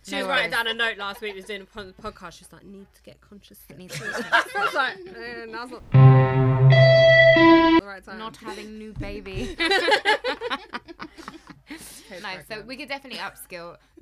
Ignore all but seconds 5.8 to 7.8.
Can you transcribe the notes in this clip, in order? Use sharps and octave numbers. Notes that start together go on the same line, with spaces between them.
C3
E5
E4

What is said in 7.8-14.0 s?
the right time." not having new baby. Okay, no, so we could definitely upskill.